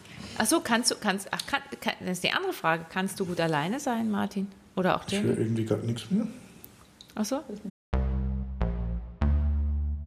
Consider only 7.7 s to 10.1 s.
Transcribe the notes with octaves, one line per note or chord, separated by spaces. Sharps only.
C2
A#1
D2